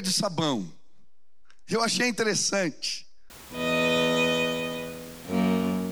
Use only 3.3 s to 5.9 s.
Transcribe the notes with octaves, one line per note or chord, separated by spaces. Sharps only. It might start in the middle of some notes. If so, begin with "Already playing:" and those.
E2 B4 D#5
F#2 A#3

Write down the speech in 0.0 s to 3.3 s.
de sabão. Eu achei interessante.